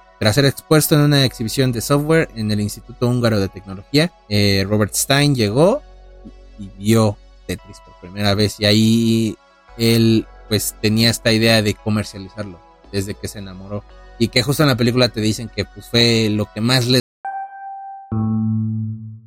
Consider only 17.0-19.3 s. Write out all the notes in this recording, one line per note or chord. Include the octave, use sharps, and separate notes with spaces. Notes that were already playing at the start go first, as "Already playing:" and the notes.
G5
A2